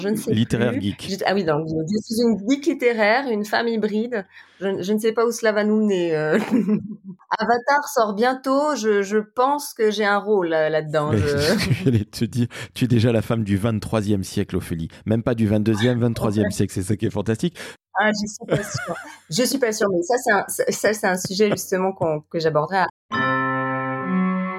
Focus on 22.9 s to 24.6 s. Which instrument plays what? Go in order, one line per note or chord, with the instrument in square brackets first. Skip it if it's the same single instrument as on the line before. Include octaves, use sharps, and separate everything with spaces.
[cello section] C3 [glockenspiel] C6 E6 A6
[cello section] F#3